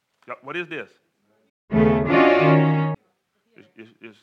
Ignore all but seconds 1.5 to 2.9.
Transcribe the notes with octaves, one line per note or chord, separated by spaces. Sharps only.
D#2 C#3 A3 B3
C#4 D4 F4 F#4 D5 D#5
D#3 C#4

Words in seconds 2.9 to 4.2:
It's, it's,